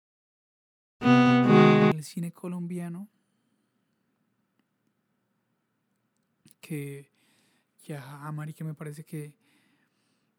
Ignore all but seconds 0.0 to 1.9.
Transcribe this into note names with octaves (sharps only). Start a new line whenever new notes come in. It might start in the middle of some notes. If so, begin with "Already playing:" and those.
C3 B3
D#3 G#3 F#4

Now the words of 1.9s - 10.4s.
el cine colombiano, que ya, Mari, que me parece que,